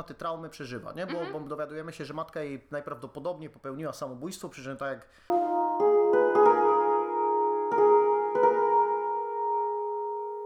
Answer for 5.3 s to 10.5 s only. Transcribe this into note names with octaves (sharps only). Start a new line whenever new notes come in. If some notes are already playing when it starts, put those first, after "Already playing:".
Already playing: D#4 F4
G#4
B4
G#4
A#4
A#4
G#4
B4
A#4